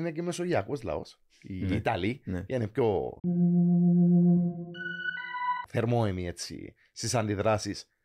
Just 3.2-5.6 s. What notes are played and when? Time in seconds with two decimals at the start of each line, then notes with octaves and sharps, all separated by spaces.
3.24 F3
4.74 F#6
5.17 B5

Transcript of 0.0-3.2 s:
είναι και μεσογειακός λαός, οι Ναι. Ιταλοί Ναι. είναι πιο